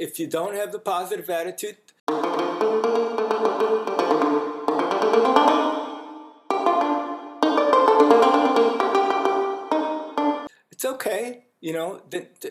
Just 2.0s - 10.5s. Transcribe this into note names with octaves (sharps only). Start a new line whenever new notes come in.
D#3
F3
D#3
F3
A3
A#3
A#3
A3
A3
G3
A3
G3
F3
D#3
D3
D#3
F3
G3
A3
A#3
C4
D4
D#4
G4
F4
D4
D#4
D5
C5
A4
D4
A#3
C4
D4
C4
A#3
G4
G4
G4
G4
D#4
D4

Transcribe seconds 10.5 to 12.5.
it's okay. You know, then,